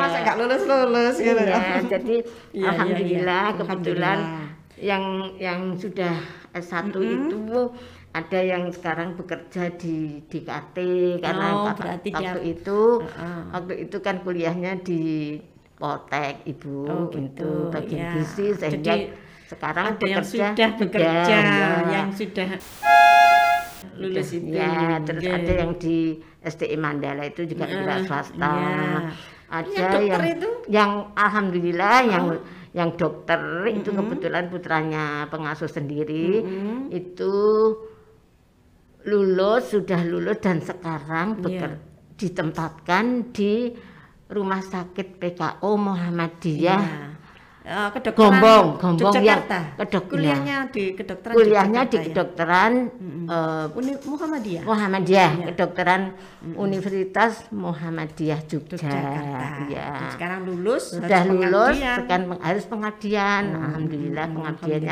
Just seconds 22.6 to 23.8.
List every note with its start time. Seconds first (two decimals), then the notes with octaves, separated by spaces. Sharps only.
22.84 F5 G#5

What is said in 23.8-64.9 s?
lulus Udah, itu. Ya, terus Oke. ada yang di STI Mandala itu juga wira Ah, swasta. iya. Ada Yang yang itu? Oh. yang alhamdulillah yang yang dokter itu kebetulan putranya pengasuh sendiri itu lulus sudah lulus dan sekarang Iya. beker- ditempatkan di Rumah Sakit PKO Muhammadiyah. Iya. Eh, kedokteran Gombong, Gombong yang Yogyakarta. kedok- kuliahnya di kedokteran Kuliahnya di ya? kedokteran eh, Uni Muhammadiyah. Muhammadiyah, kedokteran Universitas Muhammadiyah Jogja. Yogyakarta. Ya. Dan Sekarang lulus, Sudah harus lulus, pengabdian. sekarang harus pengabdian. alhamdulillah pengabdiannya